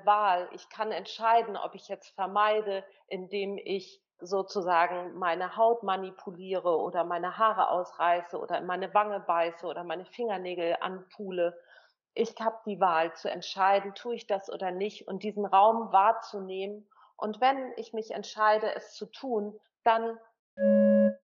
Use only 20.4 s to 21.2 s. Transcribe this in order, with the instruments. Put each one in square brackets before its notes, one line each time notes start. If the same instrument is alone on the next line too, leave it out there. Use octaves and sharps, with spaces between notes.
[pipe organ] G#3 C#5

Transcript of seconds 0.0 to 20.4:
Wahl, ich kann entscheiden, ob ich jetzt vermeide, indem ich sozusagen meine Haut manipuliere oder meine Haare ausreiße oder in meine Wange beiße oder meine Fingernägel anpule ich habe die Wahl zu entscheiden, tue ich das oder nicht und diesen Raum wahrzunehmen. Und wenn ich mich entscheide, es zu tun, dann